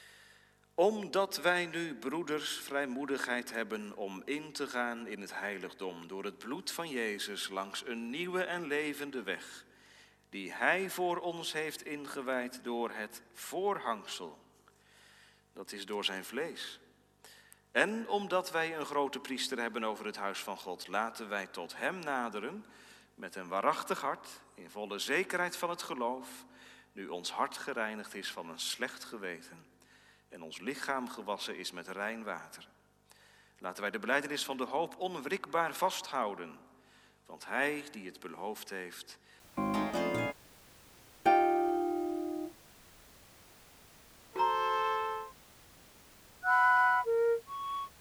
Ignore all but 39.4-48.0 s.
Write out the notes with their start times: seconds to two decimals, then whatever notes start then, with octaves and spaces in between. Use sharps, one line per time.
39.57 G#1 C#5 F5 G5 C6
39.74 G#3 A3 D#4
39.93 F2 A3 B3 C#4 C5 D5
40.14 A#2 D#4 F5 G#5
41.25 D#4 F4 G4 G5
44.36 F#4 A4 C5 A#5
46.45 F#5 B5 E6 F#6
47.05 A#4
47.47 C#6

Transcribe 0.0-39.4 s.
Omdat wij nu, broeders, vrijmoedigheid hebben om in te gaan in het heiligdom door het bloed van Jezus langs een nieuwe en levende weg, die Hij voor ons heeft ingewijd door het voorhangsel. Dat is door zijn vlees. En omdat wij een grote priester hebben over het huis van God, laten wij tot Hem naderen met een waarachtig hart, in volle zekerheid van het geloof nu ons hart gereinigd is van een slecht geweten en ons lichaam gewassen is met rein water. Laten wij de beleidenis van de hoop onwrikbaar vasthouden, want Hij die het beloofd heeft,